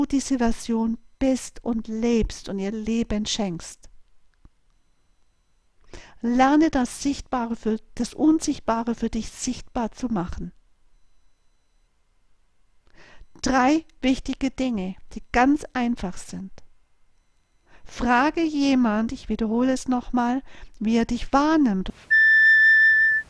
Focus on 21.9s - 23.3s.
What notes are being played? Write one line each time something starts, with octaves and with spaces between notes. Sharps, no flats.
A6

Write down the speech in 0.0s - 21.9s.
diese Version bist und lebst und ihr Leben schenkst. Lerne das Sichtbare für das Unsichtbare für dich sichtbar zu machen. Drei wichtige Dinge, die ganz einfach sind. Frage jemand, ich wiederhole es nochmal, wie er dich wahrnimmt